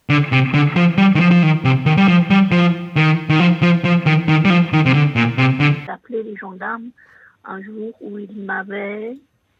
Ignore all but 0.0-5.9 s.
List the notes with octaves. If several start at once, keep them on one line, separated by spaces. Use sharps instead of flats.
D3
C3
D3
F3
G3
D#3
F3
F3
D#3
C3
D#3
G3
F3
G3
F3
D#3
D#3
F3
F3
F3
D#3
D#3
G3
F3
D#3
C3
D3
A#2
C3
D3